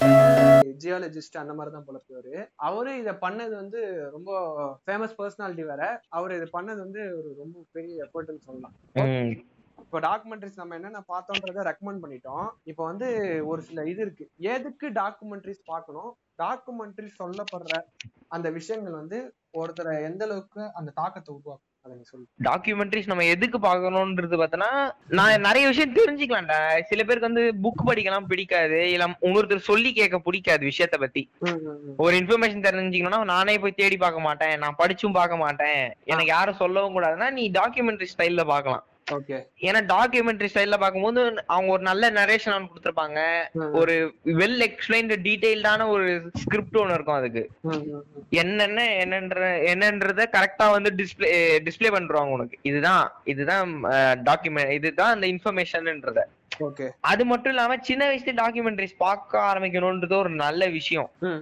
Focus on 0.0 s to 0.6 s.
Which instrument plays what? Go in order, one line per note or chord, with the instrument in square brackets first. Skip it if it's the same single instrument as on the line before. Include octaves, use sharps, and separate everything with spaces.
[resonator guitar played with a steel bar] C#3 E5
B3
C#3 E5